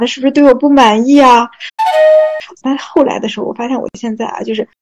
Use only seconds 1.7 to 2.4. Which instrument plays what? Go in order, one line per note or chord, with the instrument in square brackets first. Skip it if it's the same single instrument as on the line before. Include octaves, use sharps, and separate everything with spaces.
[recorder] A5
F#5
D#5